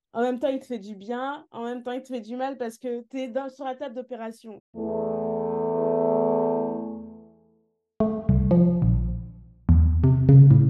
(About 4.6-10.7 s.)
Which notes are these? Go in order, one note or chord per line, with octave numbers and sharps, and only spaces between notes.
E2 A3
A3
C2
F3
A#1
E2
C3
C#3
A2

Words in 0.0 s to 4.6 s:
en même temps, il te fait du bien, en même temps, il te fait du mal parce que tu es dans, sur la table d'opération.